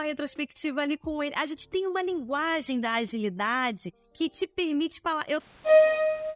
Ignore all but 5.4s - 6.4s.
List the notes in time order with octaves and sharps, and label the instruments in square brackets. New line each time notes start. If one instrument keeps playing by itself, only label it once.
[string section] D#5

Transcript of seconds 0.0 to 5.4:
retrospectiva ali com ele. A gente tem uma linguagem da agilidade que te permite falar. Eu